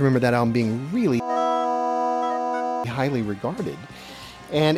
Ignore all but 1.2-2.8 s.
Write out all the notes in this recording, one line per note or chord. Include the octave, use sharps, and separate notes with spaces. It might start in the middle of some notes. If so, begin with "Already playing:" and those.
Already playing: B3 E4
D#5
E5
E5
D#5
F#5